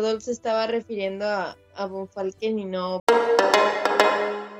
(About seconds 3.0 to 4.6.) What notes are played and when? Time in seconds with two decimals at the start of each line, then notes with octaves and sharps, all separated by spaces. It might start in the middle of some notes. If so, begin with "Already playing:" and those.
3.08 A#3
3.39 G3
3.54 G#3
3.85 G#3
4.00 G#3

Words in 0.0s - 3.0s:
Dolph se estaba refiriendo a, a Von Falken y no